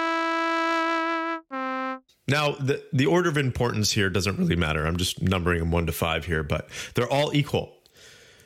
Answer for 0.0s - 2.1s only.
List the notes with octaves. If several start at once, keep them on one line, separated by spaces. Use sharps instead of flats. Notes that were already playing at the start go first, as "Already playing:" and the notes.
Already playing: E4
C4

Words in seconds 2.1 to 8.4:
Now, the, the order of importance here doesn't really matter. I'm just numbering them one to five here, but they're all equal